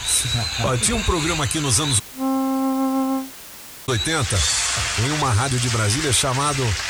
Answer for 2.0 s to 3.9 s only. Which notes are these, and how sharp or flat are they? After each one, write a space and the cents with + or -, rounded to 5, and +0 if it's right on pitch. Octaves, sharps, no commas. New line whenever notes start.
C4 +30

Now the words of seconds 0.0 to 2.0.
Ó, tinha um programa aqui nos anos